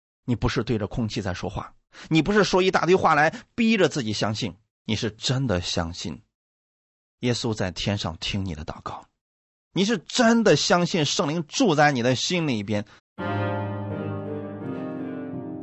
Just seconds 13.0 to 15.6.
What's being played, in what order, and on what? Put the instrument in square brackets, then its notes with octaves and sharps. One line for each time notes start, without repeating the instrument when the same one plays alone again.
[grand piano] G#2 G3 D4 [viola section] F3
[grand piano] G#2 G3 D4 [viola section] D#3
[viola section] D3
[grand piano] C3 F3 C4 D#4 [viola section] D#3
[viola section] D3
[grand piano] C3 F3 C4 D#4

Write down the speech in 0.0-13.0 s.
你不是对着空气在说话，你不是说一大堆话来逼着自己相信，你是真的相信耶稣在天上听你的祷告，你是真的相信圣灵住在你的心里边